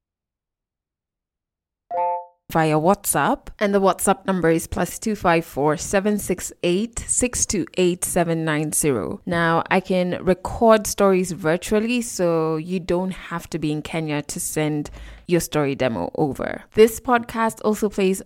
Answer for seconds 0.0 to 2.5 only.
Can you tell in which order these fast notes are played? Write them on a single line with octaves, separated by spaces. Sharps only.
F5 C5 A5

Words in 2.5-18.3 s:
via WhatsApp. And the WhatsApp number is plus 254 768 628 790. Now, I can record stories virtually, so you don't have to be in Kenya to send your story demo over. This podcast also plays